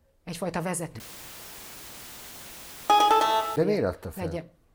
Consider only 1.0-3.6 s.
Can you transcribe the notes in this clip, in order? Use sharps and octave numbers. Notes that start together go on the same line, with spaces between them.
G#4
G#4
A4
A3